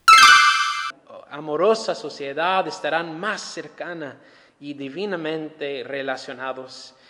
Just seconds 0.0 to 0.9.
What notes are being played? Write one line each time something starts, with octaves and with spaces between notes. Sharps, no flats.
D6 E6 F#6 G6 C7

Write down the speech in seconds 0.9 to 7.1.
amorosa sociedad estarán más cercana y divinamente relacionados,